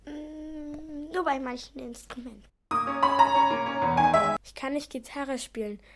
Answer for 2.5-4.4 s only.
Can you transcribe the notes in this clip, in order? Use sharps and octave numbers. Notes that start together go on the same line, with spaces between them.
A#3 D#6
C#4
C#4 B5
C#4 A#5
C#4
A#3
C#4
E2
D#3 G#5
G#3 E5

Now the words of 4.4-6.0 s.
Ich kann nicht Gitarre spielen,